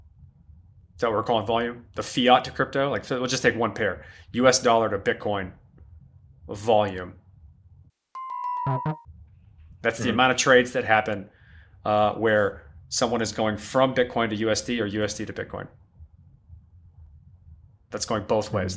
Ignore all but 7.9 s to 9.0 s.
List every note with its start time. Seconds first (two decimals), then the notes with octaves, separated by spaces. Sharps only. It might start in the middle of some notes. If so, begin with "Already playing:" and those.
8.15 C6
8.30 B5
8.44 B5
8.57 A#5
8.66 C#3
8.71 C3
8.86 D#3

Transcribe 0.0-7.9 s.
Is that what we're calling volume? The fiat to crypto, like so we'll just take one pair: U.S. dollar to Bitcoin volume.